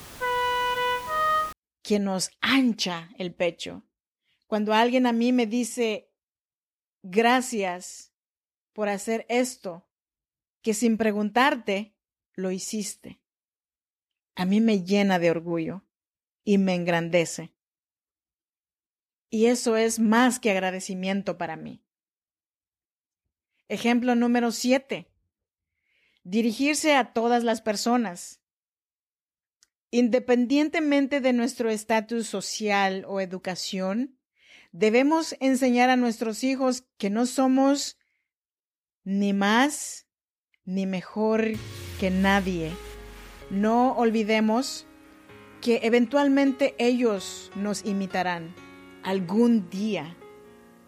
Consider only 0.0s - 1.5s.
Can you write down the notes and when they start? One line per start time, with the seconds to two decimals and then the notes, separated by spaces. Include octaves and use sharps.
0.23 B4
0.75 B4
1.09 D#5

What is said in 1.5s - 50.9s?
que nos ancha el pecho. Cuando alguien a mí me dice, gracias por hacer esto, que sin preguntarte, lo hiciste a mí me llena de orgullo y me engrandece. Y eso es más que agradecimiento para mí. Ejemplo número siete. Dirigirse a todas las personas. Independientemente de nuestro estatus social o educación, debemos enseñar a nuestros hijos que no somos ni más ni mejor que nadie no olvidemos que eventualmente ellos nos imitarán algún día.